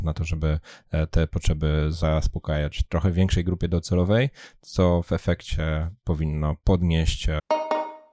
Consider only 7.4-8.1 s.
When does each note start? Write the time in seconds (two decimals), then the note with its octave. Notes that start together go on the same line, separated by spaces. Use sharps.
7.51 D#4
7.71 D#4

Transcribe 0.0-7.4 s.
na to, żeby te potrzeby zaspokajać trochę większej grupie docelowej, co w efekcie powinno podnieść